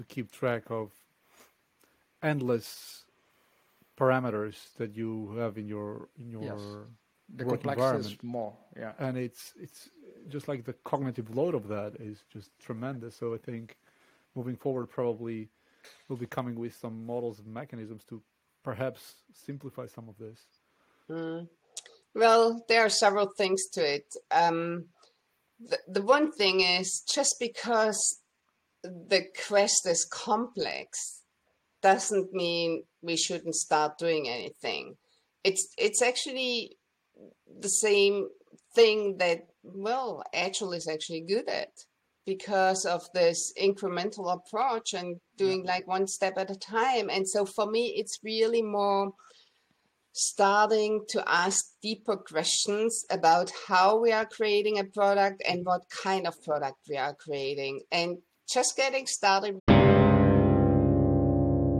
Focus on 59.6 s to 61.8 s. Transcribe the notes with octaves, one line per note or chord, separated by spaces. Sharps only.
C#2 G2 C3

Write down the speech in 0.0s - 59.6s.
keep track of endless parameters that you have in your in your yes. the work environment. more, yeah. And it's it's just like the cognitive load of that is just tremendous. So I think moving forward, probably we'll be coming with some models and mechanisms to perhaps simplify some of this. Mm. Well, there are several things to it. Um, the, the one thing is just because the quest is complex doesn't mean we shouldn't start doing anything. It's it's actually the same thing that well, Agile is actually good at because of this incremental approach and doing like one step at a time. And so for me, it's really more starting to ask deeper questions about how we are creating a product and what kind of product we are creating. And just getting started